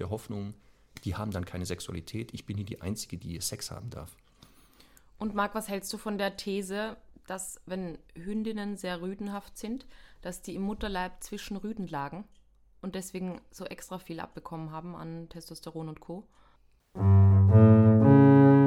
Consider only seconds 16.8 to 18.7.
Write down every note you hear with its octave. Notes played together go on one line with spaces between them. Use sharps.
G2
A2
C#3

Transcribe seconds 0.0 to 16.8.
der Hoffnung, die haben dann keine Sexualität. Ich bin hier die Einzige, die Sex haben darf. Und Marc, was hältst du von der These, dass wenn Hündinnen sehr rüdenhaft sind, dass die im Mutterleib zwischen Rüden lagen und deswegen so extra viel abbekommen haben an Testosteron und Co.?